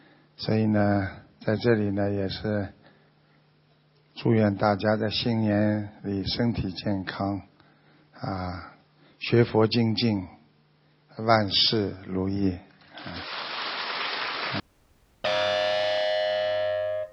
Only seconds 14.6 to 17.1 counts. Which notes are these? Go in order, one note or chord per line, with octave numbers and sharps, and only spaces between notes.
C5 D#5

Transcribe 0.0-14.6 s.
所以呢，在这里呢也是祝愿大家在新年里身体健康啊，学佛精进，万事如意。嗯。